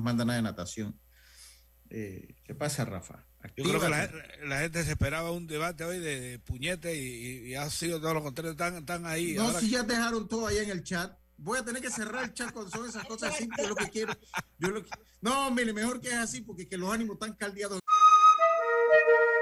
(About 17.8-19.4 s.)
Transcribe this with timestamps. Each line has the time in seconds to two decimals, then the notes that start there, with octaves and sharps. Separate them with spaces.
17.89 D#6
18.39 E5
18.58 A#4
18.90 D#5
19.06 A#4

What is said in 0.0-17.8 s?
manda nada de natación. Eh, ¿Qué pasa, Rafa? Yo creo que la, gente- la gente se esperaba un debate hoy de, de puñete y, ha sido todo lo contrario. Están, están ahí. No, ahora si ya dejaron todo ahí en el chat. Voy a tener que cerrar el chat cuando son esas cosas así, yo lo que quiero. Yo lo que- no, mire, mejor que es así, porque que los ánimos están caldeados